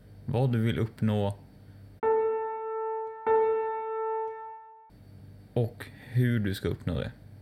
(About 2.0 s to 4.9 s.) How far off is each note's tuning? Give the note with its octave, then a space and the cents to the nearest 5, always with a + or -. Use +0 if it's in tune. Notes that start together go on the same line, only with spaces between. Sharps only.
A4 +10
A4 +10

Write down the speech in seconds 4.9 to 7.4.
och hur du ska uppnå det.